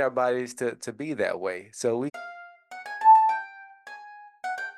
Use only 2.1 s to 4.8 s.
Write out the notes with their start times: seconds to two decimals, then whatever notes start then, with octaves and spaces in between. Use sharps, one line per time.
2.14 F5
2.71 F#5
2.86 G#5
3.01 A5
3.15 A5
3.29 G5
3.87 G#5
4.44 F#5
4.58 G5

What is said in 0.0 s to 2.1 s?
our bodies to, to be that way. So we